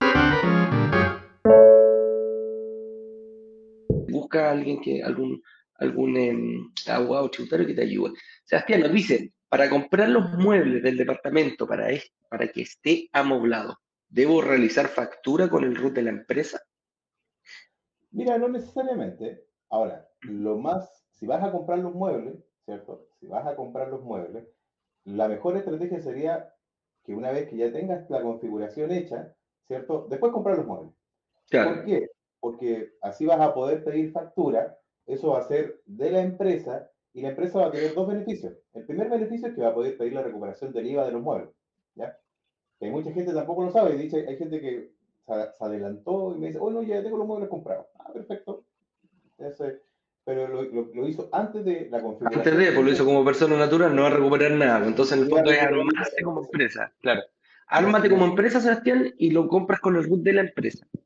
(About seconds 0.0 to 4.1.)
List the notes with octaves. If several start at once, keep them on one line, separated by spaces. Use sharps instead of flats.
C4 C#4 G4 G#4 B4 F6
D2 C4 D4 F#5 G5
A#4 B4
F3 G#3 C#4
A#2 D3 G3
F#2 G#3 F4 G4 G#4 C#5
A3 C#5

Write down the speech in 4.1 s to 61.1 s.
Busca a alguien que, algún, algún em, abogado tributario que te ayude. Sebastián nos dice, para comprar los muebles del departamento para, para que esté amoblado, ¿debo realizar factura con el RUT de la empresa? Mira, no necesariamente. Ahora, lo más, si vas a comprar los muebles, ¿cierto? Si vas a comprar los muebles, la mejor estrategia sería que una vez que ya tengas la configuración hecha, ¿cierto? Después comprar los muebles. ¿Por qué? Porque así vas a poder pedir factura, eso va a ser de la empresa y la empresa va a tener dos beneficios. El primer beneficio es que va a poder pedir la recuperación del IVA de los muebles. ¿ya? Que hay mucha gente tampoco lo sabe. Dice, hay gente que se, adelantó y me dice, oh, no, ya tengo los muebles comprados. Ah, perfecto. Pero lo, hizo antes de la configuración. Antes de, pues lo hizo como persona natural, no va a recuperar nada. Entonces, en el fondo es armarse como empresa. Claro. Ármate como empresa, Sebastián, y lo compras con el root de la empresa.